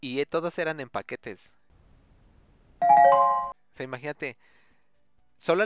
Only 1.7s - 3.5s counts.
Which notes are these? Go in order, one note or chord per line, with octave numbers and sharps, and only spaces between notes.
F5
G#5
F5
C#5
C6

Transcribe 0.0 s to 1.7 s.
y todos eran en paquetes.